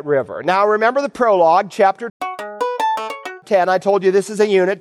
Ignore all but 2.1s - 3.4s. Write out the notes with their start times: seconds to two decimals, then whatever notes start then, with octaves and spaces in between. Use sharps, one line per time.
2.21 F#4
2.39 G#3
2.61 B4
2.80 A5
2.97 A3
3.10 C#5
3.25 F#4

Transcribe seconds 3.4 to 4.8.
10. I told you this is a unit,